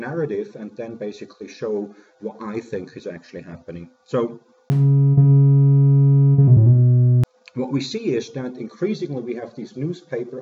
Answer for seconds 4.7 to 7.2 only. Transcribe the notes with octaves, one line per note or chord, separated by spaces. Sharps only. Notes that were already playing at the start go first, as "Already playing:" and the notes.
Already playing: C#3
C#3
C#3
B2
A2
B2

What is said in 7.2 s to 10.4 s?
what we see is that increasingly we have these newspaper